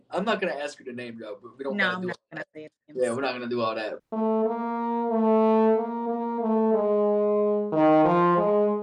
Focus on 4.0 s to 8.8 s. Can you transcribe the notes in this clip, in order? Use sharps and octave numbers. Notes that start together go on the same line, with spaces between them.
A3
A#3
A3
A#3
A#3
A3
G#3
D#3
F3
G#3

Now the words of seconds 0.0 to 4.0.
I'm not gonna ask you the name drop, but we don't. No, I'm do not gonna say it. Yeah, we're not gonna do all that.